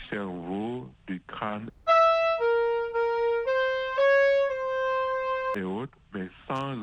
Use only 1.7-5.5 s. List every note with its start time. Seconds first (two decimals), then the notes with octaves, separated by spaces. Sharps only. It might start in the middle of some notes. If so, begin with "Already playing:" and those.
1.87 E5
2.40 A#4
2.93 A#4
3.45 C5
3.97 C#5
4.49 C5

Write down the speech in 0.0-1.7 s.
cerveau, du crâne